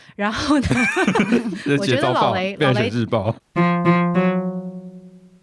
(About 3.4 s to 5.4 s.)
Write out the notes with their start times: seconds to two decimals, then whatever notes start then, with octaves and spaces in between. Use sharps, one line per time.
3.56 F3
3.85 F3
4.15 F#3